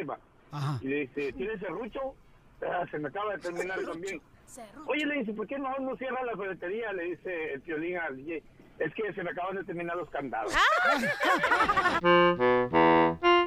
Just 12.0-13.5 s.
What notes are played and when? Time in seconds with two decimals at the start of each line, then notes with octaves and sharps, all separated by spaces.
12.04 F3
12.39 B2
12.73 E2
13.24 F4